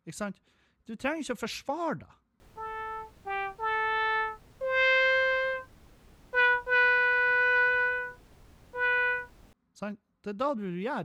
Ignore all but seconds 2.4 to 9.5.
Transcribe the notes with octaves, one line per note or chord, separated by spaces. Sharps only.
A4
G4
A4
C5
B4
B4
B4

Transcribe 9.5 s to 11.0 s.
Sant? Det er da du gjør.